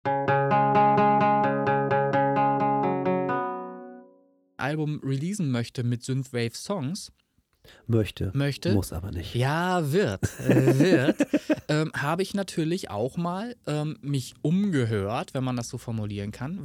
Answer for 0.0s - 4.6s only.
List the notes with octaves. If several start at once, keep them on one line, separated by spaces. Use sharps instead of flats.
C#3
C#3
G#3
G#3
G#3
G#3
C#3
C#3
C#3
C#3
G#3
G#3
F#3
F#3
B3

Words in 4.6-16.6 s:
Album releasen möchte mit Synthwave-Songs, Möchte. Möchte. Muss aber nicht. ja, wird, äh, wird, ähm, habe ich natürlich auch mal ähm, mich umgehört, wenn man das so formulieren kann.